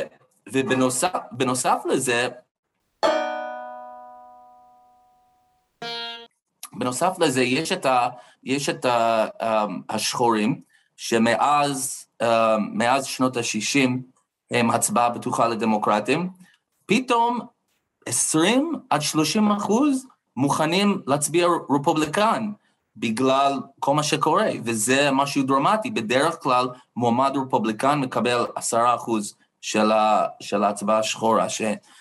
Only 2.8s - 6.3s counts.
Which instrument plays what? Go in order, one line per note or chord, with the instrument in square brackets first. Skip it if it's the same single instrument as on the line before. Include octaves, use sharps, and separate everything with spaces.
[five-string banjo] B3 D#4 D5 E5 A5
[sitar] A#3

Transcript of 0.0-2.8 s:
ובנוסף לזה,